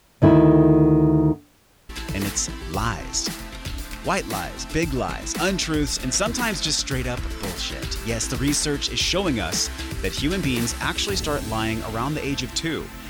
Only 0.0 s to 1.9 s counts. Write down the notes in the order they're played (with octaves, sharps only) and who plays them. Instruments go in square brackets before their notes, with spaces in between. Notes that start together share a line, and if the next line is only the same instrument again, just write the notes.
[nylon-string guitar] D2 D#3 E4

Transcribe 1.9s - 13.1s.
and it's lies. White lies, big lies, untruths, and sometimes just straight up bullshit. Yes, the research is showing us that human beings actually start lying around the age of two